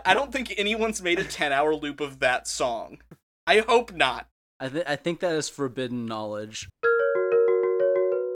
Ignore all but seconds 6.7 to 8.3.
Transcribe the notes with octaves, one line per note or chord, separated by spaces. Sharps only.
A#4 F6 G#6
C#5
F#4
A#4
F#4
F#4
C#5
F#4
B4